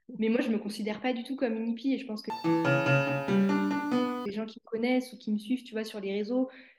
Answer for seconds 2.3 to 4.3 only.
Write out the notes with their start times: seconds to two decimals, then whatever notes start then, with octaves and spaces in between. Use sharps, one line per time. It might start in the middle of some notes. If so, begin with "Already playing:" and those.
Already playing: A5
2.44 E3
2.65 C#3
2.86 C#3
3.07 C#3
3.28 G3
3.49 D4
3.71 D4
3.91 B3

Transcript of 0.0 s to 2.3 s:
Mais moi, je me considère pas du tout comme une hippie, et je pense que